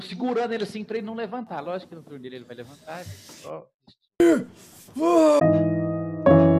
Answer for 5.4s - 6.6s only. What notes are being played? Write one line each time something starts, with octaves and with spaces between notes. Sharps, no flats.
G#2 E3 D#5
F#2 E3 C#5